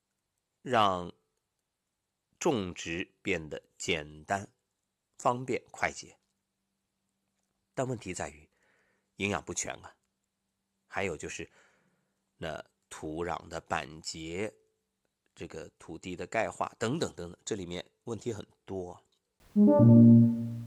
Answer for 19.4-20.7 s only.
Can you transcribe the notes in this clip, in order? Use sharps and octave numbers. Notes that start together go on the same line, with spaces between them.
G#3
D4
A#2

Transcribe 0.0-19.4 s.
让种植变得简单、方便、快捷，但问题在于营养不全啊。还有就是那土壤的板结。这个土地的钙化等等等等，这里面问题很多，